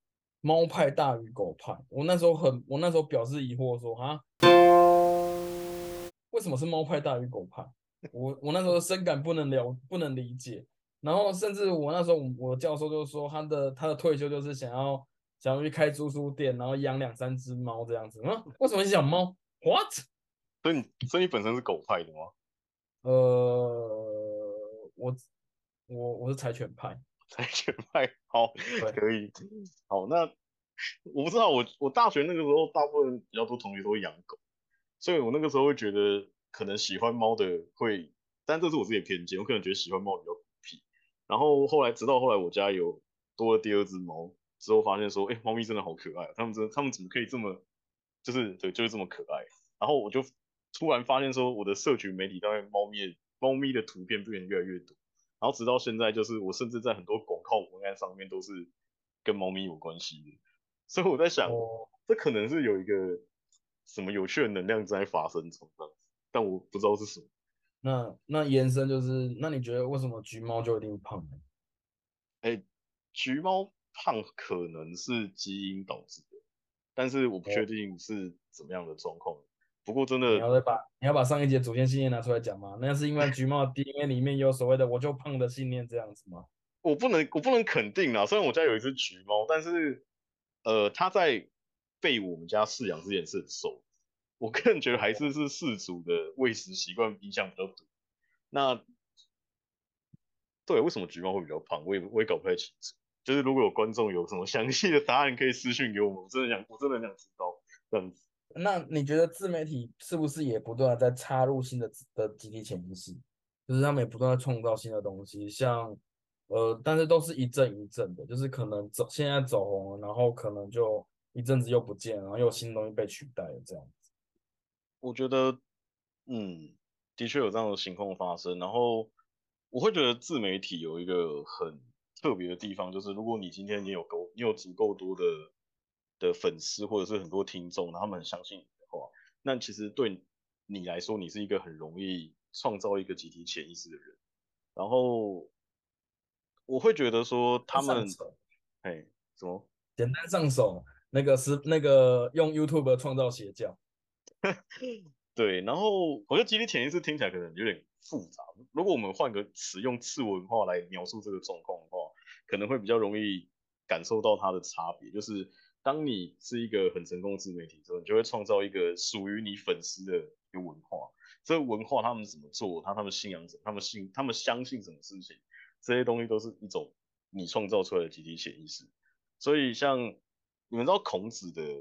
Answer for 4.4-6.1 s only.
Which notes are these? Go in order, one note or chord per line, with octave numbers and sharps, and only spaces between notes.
F3 C5 A5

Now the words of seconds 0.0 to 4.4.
猫派大于狗派。我那时候很，我那时候表示疑惑说：“啊，